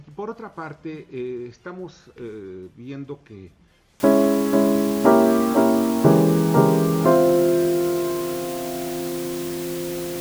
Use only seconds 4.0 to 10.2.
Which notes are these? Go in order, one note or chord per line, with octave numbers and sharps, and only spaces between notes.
G#3 C#4 E4
G#3 C#4 E4
A#3 C#4 E4 G4 A#4
A#3 C#4 E4 G4 A#4
E3 G#3 C#4 G4 A#4
E3 G#3 C#4 G4 A#4
C4 F4 C5 E5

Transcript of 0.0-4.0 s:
por otra parte, eh, estamos eh, viendo que